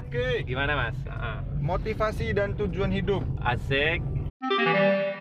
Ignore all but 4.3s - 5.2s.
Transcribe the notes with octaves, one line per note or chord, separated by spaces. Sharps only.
C4
G4
A#3
E3
G3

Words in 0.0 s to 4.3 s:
Oke. gimana mas? Ah, Motivasi dan tujuan hidup. asik.